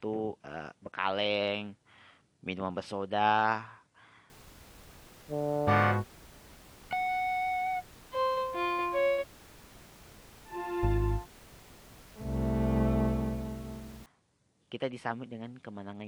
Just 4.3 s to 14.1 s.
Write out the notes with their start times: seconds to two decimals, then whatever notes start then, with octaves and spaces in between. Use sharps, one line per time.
5.30 D3
5.67 G#2 B2 F3 F#4 D5 F#5
6.93 F#5
8.13 C5
8.55 F4
8.93 C#5
10.49 F4 A5
10.83 G#1
12.19 C2 A3